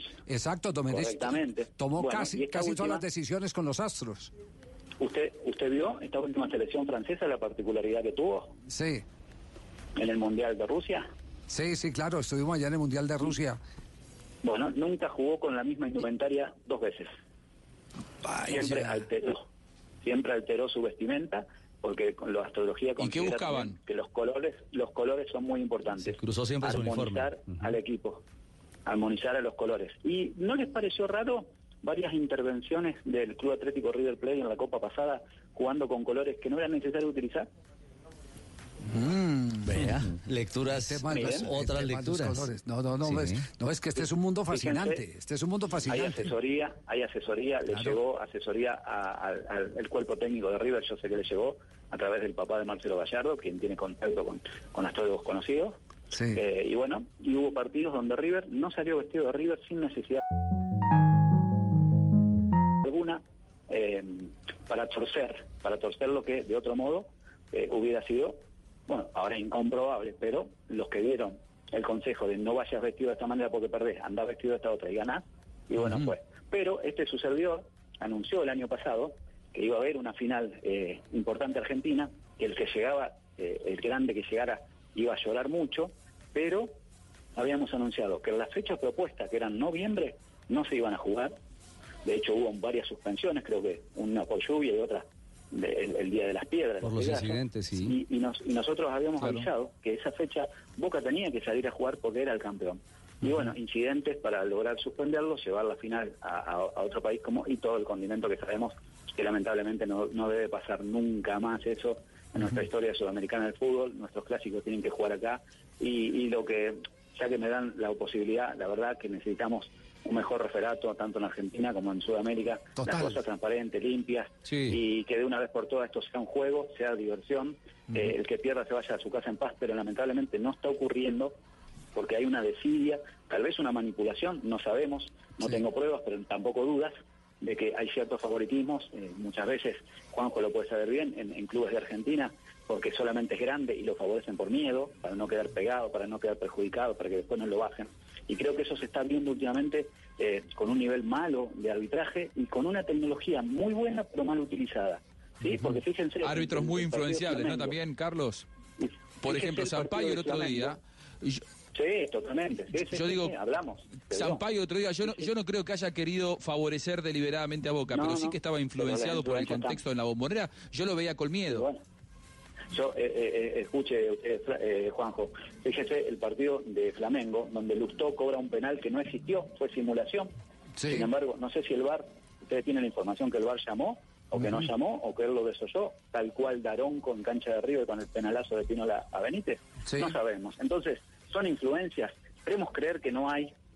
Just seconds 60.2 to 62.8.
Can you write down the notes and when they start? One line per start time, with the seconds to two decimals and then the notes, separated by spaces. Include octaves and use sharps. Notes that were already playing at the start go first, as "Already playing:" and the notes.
Already playing: F#5
60.31 F2
60.51 F#3
60.72 G#2
60.82 A#5
60.91 D#3 G#5
61.12 G#2
61.32 F#3
61.52 G#2
61.72 D#3
61.92 G#2
62.12 G#3
62.32 F2
62.52 F3 A#5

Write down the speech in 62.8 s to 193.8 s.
alguna eh, para torcer, para torcer lo que de otro modo eh, hubiera sido, bueno, ahora incomprobable, pero los que dieron el consejo de no vayas vestido de esta manera porque perdés, andá vestido de esta otra y ganás, y bueno, fue. Pero este su servidor anunció el año pasado que iba a haber una final eh, importante argentina, que el que llegaba, eh, el grande que llegara iba a llorar mucho, pero habíamos anunciado que las fechas propuestas, que eran noviembre, no se iban a jugar. De hecho, hubo varias suspensiones, creo que una por lluvia y otra el, el Día de las Piedras. Por los pedazos. incidentes, sí. Y, y nos- y nosotros habíamos Claro. avisado que esa fecha Boca tenía que salir a jugar porque era el campeón. Y bueno, incidentes para lograr suspenderlo, llevar la final a, a- a otro país como y todo el continente que sabemos que lamentablemente no, no debe pasar nunca más eso en nuestra historia sudamericana del fútbol. Nuestros clásicos tienen que jugar acá y, y lo que, ya que me dan la posibilidad, la verdad que necesitamos un mejor referato tanto en Argentina como en Sudamérica, Total. las cosas transparentes, limpias y que de una vez por todas esto sea un juego, sea diversión, eh, el que pierda se vaya a su casa en paz, pero lamentablemente no está ocurriendo porque hay una desidia, tal vez una manipulación, no sabemos, no tengo pruebas, pero tampoco dudas de que hay ciertos favoritismos, eh, muchas veces Juanjo lo puede saber bien, en, en clubes de Argentina, porque solamente es grande y lo favorecen por miedo, para no quedar pegado, para no quedar perjudicado, para que después no lo bajen. Y creo que eso se está viendo últimamente eh, con un nivel malo de arbitraje y con una tecnología muy buena pero mal utilizada. ¿sí? Porque fíjense... Árbitros muy influenciables, ¿no? También, Carlos. Por ejemplo, Sampaio el otro día. yo- Sí, totalmente. Sí, sí, Yo sí, digo, hablamos. Sampaio el otro día, yo no, yo no creo que haya querido favorecer deliberadamente a Boca, No, pero sí que estaba influenciado por el influencia está. contexto en la bombonera. Yo lo veía con miedo. Yo, eh, eh, eh, escuche, eh, eh, Juanjo, fíjese el partido de Flamengo, donde Lustó cobra un penal que no existió, fue simulación. Sin embargo, no sé si el VAR, ustedes tienen la información que el VAR llamó, o que no Ujú. llamó, o que él lo desoyó, tal cual Darón con cancha de River con el penalazo de Pinola a Benítez. Sí. No sabemos. Entonces, son influencias. Queremos creer que no hay,